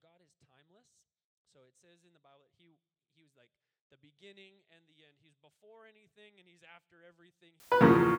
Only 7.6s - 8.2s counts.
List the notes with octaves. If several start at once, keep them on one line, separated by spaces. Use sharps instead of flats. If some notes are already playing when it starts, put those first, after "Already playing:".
B4
E2 C#3 F3 A#3 A#4